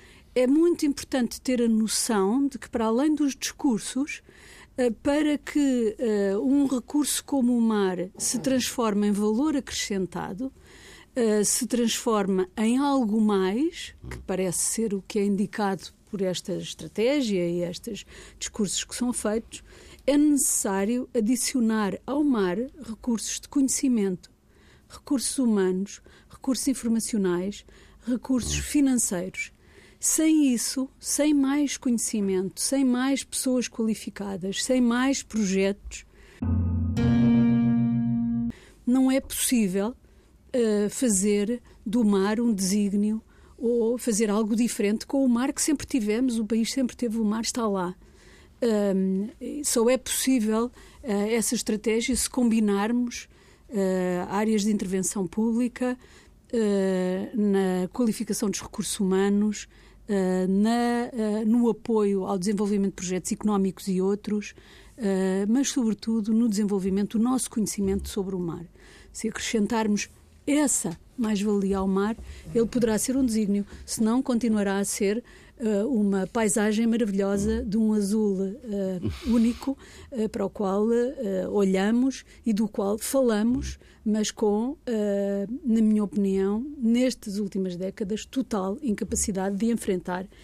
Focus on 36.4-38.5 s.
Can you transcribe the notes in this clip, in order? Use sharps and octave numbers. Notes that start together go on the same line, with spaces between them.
F2 A3 B3
B1 C3 A#3